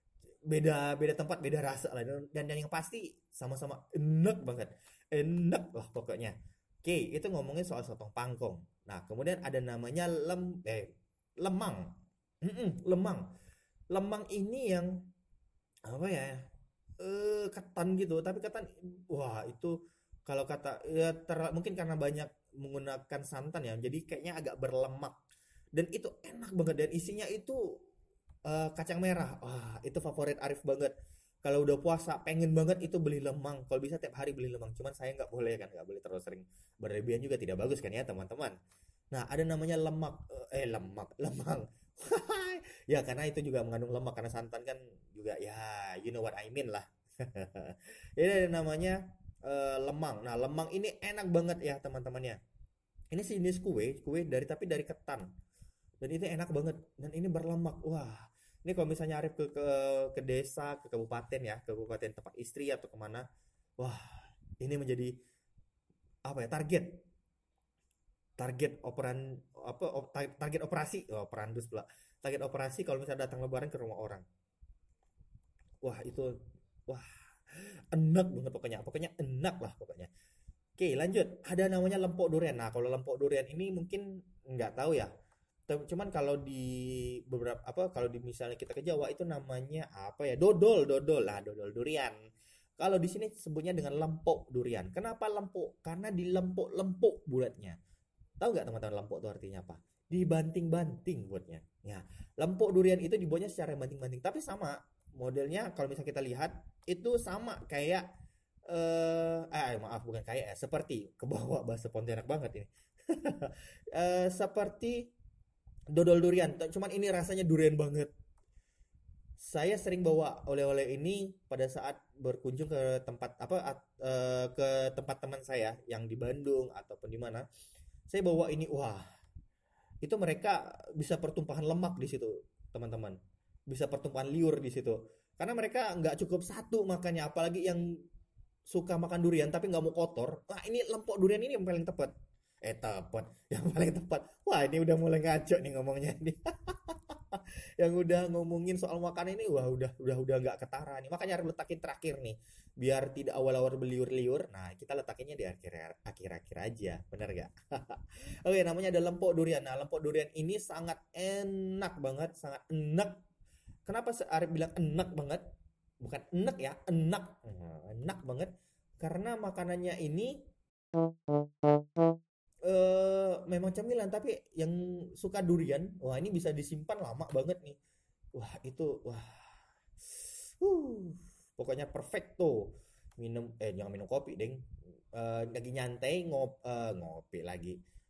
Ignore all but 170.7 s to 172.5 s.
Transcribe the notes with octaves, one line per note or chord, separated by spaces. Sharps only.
E3
D3
D3
E3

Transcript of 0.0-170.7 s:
beda beda tempat beda rasa lah dan, dan yang pasti sama-sama enak banget. Enak lah pokoknya. Oke, itu ngomongin soal sotong pangkong. Nah, kemudian ada namanya lem eh lemang. Mm-mm, lemang. Lemang ini yang apa ya? Eh ketan gitu, tapi ketan wah itu kalau kata ya ter, mungkin karena banyak menggunakan santan ya, jadi kayaknya agak berlemak. Dan itu enak banget dan isinya itu uh, kacang merah. Wah, itu favorit Arif banget. Kalau udah puasa pengen banget itu beli lemang. Kalau bisa tiap hari beli lemang. Cuman saya nggak boleh kan nggak boleh terlalu sering berlebihan juga. Tidak bagus kan ya teman-teman? Nah ada namanya lemak. Eh lemak. Lemang. Ya karena itu juga mengandung lemak. Karena santan kan juga ya you know what I mean lah. Ini ada namanya uh, lemang. Nah lemang ini enak banget ya teman-temannya ini jenis kue kue dari tapi dari ketan. Dan ini enak banget. Dan ini berlemak. Wah ini kalau misalnya Arif ke, ke ke desa ke kabupaten ya ke kabupaten tempat istri atau ke mana wah ini menjadi apa ya target. Target operan apa target operasi. Oh, operandus pula. Target operasi kalau misalnya datang lebaran ke rumah orang. Wah itu wah enak banget pokoknya. Pokoknya enak lah pokoknya. Oke lanjut. Ada namanya lempok durian. Nah kalau lempok durian ini mungkin nggak tahu ya cuman kalau di beberapa apa kalau di misalnya kita ke Jawa itu namanya apa ya? Dodol dodol. Lah dodol durian. Kalau di sini sebutnya dengan lempok durian. Kenapa lempok? Karena di lempok lempok bulatnya tahu nggak teman-teman lempok itu artinya apa? Dibanting-banting buatnya. Ya lempok durian itu dibuatnya secara banting-banting. Tapi sama modelnya kalau misalnya kita lihat itu sama kayak eh eh maaf bukan kayak ya seperti. Ke bawah bahasa Pontianak banget ini. Eh, seperti dodol durian. Cuman ini rasanya durian banget. Saya sering bawa oleh-oleh ini pada saat berkunjung ke tempat apa uh, ke tempat teman saya yang di Bandung ataupun di mana. Saya bawa ini wah itu mereka bisa pertumpahan lemak di situ teman-teman. Bisa pertumpahan liur di situ. Karena mereka nggak cukup satu makannya apalagi yang suka makan durian tapi nggak mau kotor. Wah ini lempok durian ini yang paling tepat eh tepat yang paling tepat. Wah ini udah mulai ngaco nih ngomongnya nih yang udah ngomongin soal makan ini wah udah udah udah nggak ketara nih. Makanya harus letakin terakhir nih. Biar tidak awal-awal beliur-liur nah kita letakinnya di akhir akhir-akhir aja. Bener gak oke namanya ada lempok durian. Nah lempok durian ini sangat enak banget sangat enak. Kenapa Arif bilang enak banget? Bukan enak ya enak. Nah, enak banget. Karena makanannya ini